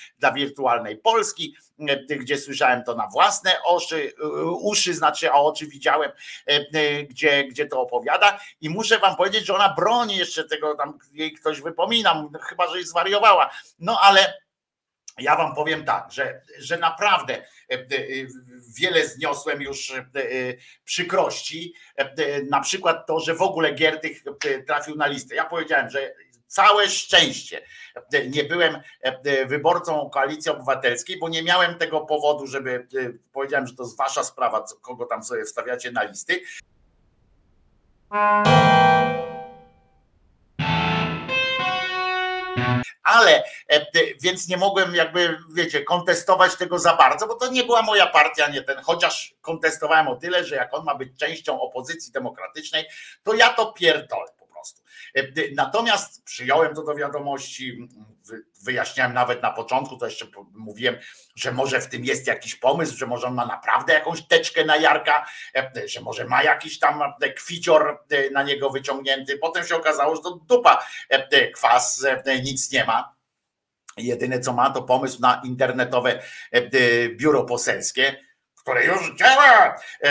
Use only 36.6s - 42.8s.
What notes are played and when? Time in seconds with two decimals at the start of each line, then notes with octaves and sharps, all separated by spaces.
38.13 G#3
38.45 G#2 E3 A#3 G5
40.60 E2 A4
41.30 C5
41.59 F#4
42.57 B2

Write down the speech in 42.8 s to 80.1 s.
ale e, więc nie mogłem jakby, wiecie, kontestować tego za bardzo, bo to nie była moja partia, nie ten, chociaż kontestowałem o tyle, że jak on ma być częścią opozycji demokratycznej, to ja to pierdolę. Natomiast przyjąłem to do wiadomości, wyjaśniałem nawet na początku, to jeszcze mówiłem, że może w tym jest jakiś pomysł, że może on ma naprawdę jakąś teczkę na Jarka, że może ma jakiś tam kwicior na niego wyciągnięty. Potem się okazało, że to dupa kwas, nic nie ma. Jedyne co ma to pomysł na internetowe biuro poselskie, które już działa,